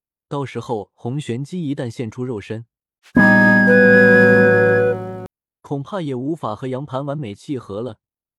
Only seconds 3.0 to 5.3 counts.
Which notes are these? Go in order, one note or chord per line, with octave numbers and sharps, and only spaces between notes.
A#1 G3 B3 D#4 G#6
A1 F#3 B4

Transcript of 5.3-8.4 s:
恐怕也无法和杨盘完美契合了。